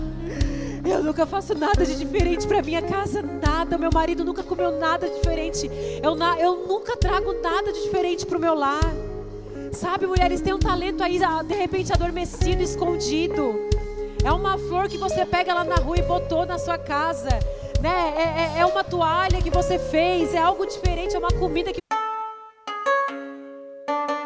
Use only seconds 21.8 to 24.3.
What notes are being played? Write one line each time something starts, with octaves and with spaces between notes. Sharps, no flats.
A4
G#4
C#5
C#3
D4
D4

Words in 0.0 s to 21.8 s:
Eu nunca faço nada de diferente para minha casa, nada. Meu marido nunca comeu nada diferente. Eu, na, eu nunca trago nada de diferente para o meu lar. Sabe, mulheres, tem um talento aí, ah, de repente adormecido, escondido. É uma flor que você pega lá na rua e botou na sua casa. Né? É, é, é uma toalha que você fez, é algo diferente, é uma comida que